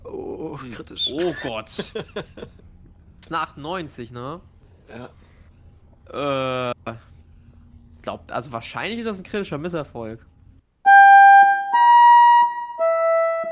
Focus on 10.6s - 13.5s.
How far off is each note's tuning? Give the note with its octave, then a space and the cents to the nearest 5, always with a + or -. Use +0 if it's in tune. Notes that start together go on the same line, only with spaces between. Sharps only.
G5 +20
A#5 +40
E5 +0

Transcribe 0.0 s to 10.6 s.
Oh, kritisch. Oh Gott. ist eine 98, ne? Ja, Äh. Glaubt, also wahrscheinlich ist das ein kritischer Misserfolg.